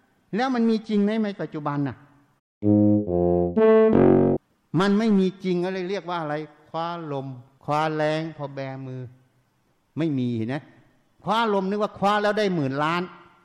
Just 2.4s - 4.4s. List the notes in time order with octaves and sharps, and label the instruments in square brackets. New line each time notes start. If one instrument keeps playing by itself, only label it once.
[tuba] G#2
F2
A3
F#1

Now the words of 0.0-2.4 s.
แล้วมันมีจริงไหมในปัจจุบันน่ะ